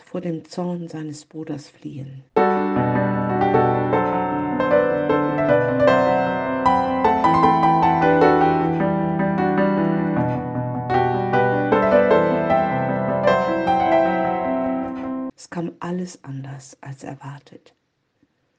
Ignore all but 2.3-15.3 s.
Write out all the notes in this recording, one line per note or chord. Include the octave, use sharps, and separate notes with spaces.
G3 F#4 A4
D4
B2
G3
B2
D4 F#4
G4
B2 F#4 A4
D4
F#3 A4 C5
F#3
D3
B3
C5
F#3 B4 D5
D3
D3 A4 C5
D3
E5
B2 B4 D5
C4
D5
F#3 C5 E5
F#3
F#3
C4
F#3 G5 B5
C4
A3 F#5 A5
E3 G5 B5
C6
A3 G5 B5
E3 G5 B5
E3 F#5 A5
D4 G4 B4
D4 F#4 A4
E3 G4
E3
G3
E3
G3
D4 F#4
G3
E3
D4
B2
B2
B2
B2
F#4
B2 G4
G3
B2 G4 B4
D4
G3 A4 C5
E5
B3 B4 D5
E3 A4 C5
B3
G3 E5 G5
C3
G3
G3
D5
F#3 C5 E5
E4
F#3 G5
F#5
E4
E5 G5
F#3
F#3
C4
C4
C4
C4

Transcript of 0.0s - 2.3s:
vor dem Zorn seines Bruders fliehen.